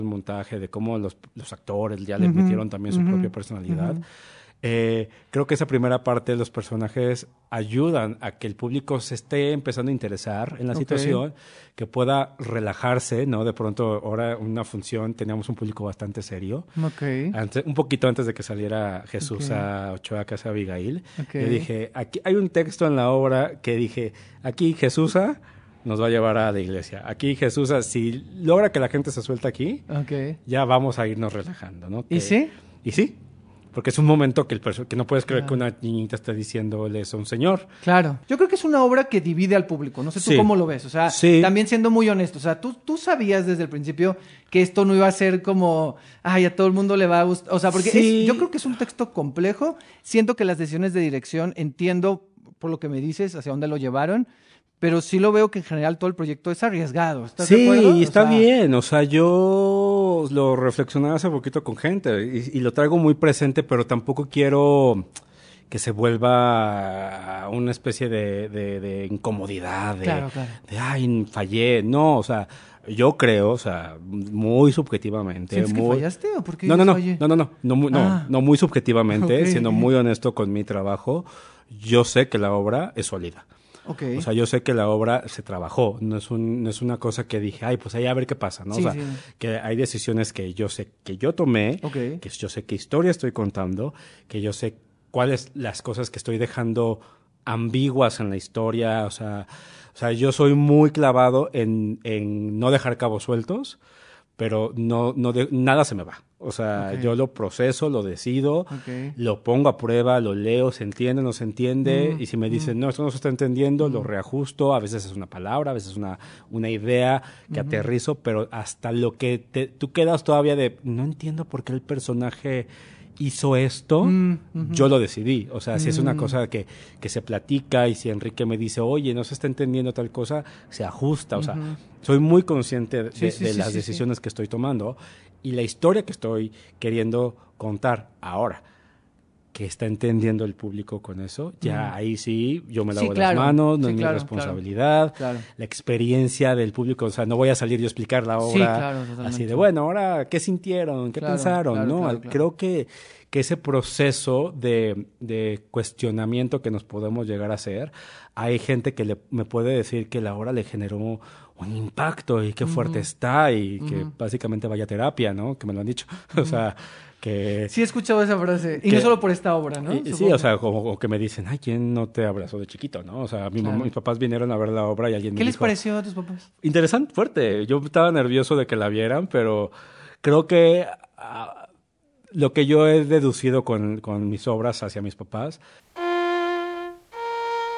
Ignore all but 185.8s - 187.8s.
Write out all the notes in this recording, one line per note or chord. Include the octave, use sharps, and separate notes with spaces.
F4
A#4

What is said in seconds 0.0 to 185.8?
montaje, de cómo los, los actores ya le metieron también su propia personalidad, eh, creo que esa primera parte de los personajes ayudan a que el público se esté empezando a interesar en la situación, que pueda relajarse, ¿no? De pronto, ahora una función, teníamos un público bastante serio. un poquito antes de que saliera Jesús a Ochoa Casa Abigail. Yo dije, aquí hay un texto en la obra que dije, aquí Jesús nos va a llevar a la iglesia. Aquí Jesús, si logra que la gente se suelta aquí, ya vamos a irnos relajando, ¿no? ¿Y sí? Y sí, porque es un momento que, el que no puedes creer que una niñita esté diciéndole eso a un señor. Claro. Yo creo que es una obra que divide al público. No sé tú cómo lo ves. O sea, también siendo muy honesto. O sea, tú, tú sabías desde el principio que esto no iba a ser como, ay, a todo el mundo le va a gustar. O sea, porque yo creo que es un texto complejo. Siento que las decisiones de dirección, entiendo por lo que me dices, hacia dónde lo llevaron pero sí lo veo que en general todo el proyecto es arriesgado. ¿Estás sí, de acuerdo? está bien. O sea, yo lo reflexionaba hace poquito con gente y, lo traigo muy presente, pero tampoco quiero que se vuelva una especie de, incomodidad, de, de, ay, fallé. No, o sea, yo creo, o sea, muy subjetivamente. muy... que fallaste o por qué no, no, no, no, no, no, no, no, ah. no, muy subjetivamente, siendo muy honesto con mi trabajo, yo sé que la obra es sólida. O sea, yo sé que la obra se trabajó, no es, un, no es una cosa que dije, ay, pues ahí a ver qué pasa, ¿no? o sea, que hay decisiones que yo sé que yo tomé, que yo sé qué historia estoy contando, que yo sé cuáles las cosas que estoy dejando ambiguas en la historia, o sea, o sea yo soy muy clavado en, en no dejar cabos sueltos, pero no, no nada se me va. O sea, yo lo proceso, lo decido, lo pongo a prueba, lo leo, se entiende, no se entiende, Mm, y si me dicen, no, esto no se está entendiendo, lo reajusto, a veces es una palabra, a veces es una, una idea que aterrizo, pero hasta lo que te, tú quedas todavía de, no entiendo por qué el personaje hizo esto, Mm, yo lo decidí. O sea, si es una Mm. cosa que, que se platica y si Enrique me dice, oye, no se está entendiendo tal cosa, se ajusta. O sea, soy muy consciente de, Sí, sí, de sí, las decisiones que estoy tomando y la historia que estoy queriendo contar ahora. Que está entendiendo el público con eso, ya Mm. ahí sí, yo me Sí, lavo claro. las manos, no Sí, es mi responsabilidad. Claro. La experiencia del público, o sea, no voy a salir yo a explicar la Sí, obra así de, bueno, ahora, ¿qué sintieron? ¿Qué pensaron? ¿no? Creo que, que ese proceso de, de cuestionamiento que nos podemos llegar a hacer, hay gente que le, me puede decir que la obra le generó un impacto y qué fuerte está y que básicamente vaya a terapia, ¿no? Que me lo han dicho. O sea, que... Sí he escuchado esa frase. Y no solo por esta obra, ¿no? Y- sí, o sea, como, como que me dicen, ay, ¿quién no te abrazó de chiquito, no? O sea, mi mamá- Claro. mis papás vinieron a ver la obra y alguien me ¿Qué les dijo, pareció a tus papás? Interesante, fuerte. Yo estaba nervioso de que la vieran, pero creo que ah, lo que yo he deducido con, con mis obras hacia mis papás,